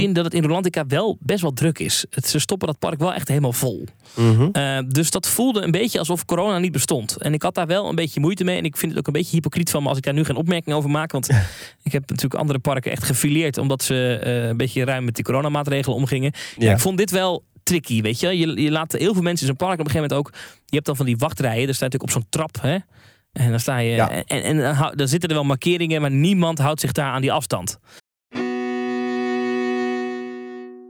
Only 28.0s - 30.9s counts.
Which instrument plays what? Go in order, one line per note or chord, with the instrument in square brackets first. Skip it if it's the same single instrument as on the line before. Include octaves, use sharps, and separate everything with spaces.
[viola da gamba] B3 F#4